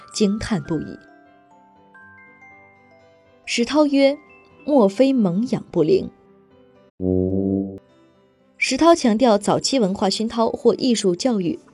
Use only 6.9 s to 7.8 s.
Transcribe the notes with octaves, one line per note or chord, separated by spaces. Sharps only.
F#2
G2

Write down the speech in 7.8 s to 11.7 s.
石涛强调早期文化熏陶或艺术教育